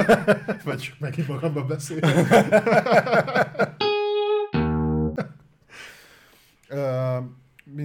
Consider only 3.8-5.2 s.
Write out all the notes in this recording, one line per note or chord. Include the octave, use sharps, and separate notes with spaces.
G#4
D#2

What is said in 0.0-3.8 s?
vagy csak megint magamba beszélek.